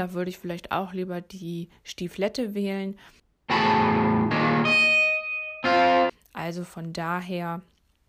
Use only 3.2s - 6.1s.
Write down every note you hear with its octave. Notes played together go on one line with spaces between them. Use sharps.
E2 A2 F#4 G#4 A5 B5
D#2 A#2 D#3 G#3
D#5
C4 F4 F5